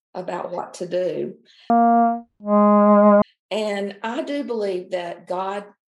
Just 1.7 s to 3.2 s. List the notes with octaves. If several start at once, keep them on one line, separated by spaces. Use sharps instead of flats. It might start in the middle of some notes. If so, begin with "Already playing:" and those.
Already playing: A#3
G#3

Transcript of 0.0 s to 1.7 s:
about what to do.